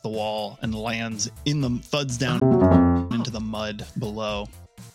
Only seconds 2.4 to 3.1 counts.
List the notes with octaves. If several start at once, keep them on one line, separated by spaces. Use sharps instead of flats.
C3
F#3
F#2
F2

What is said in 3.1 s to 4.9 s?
oh. into the mud below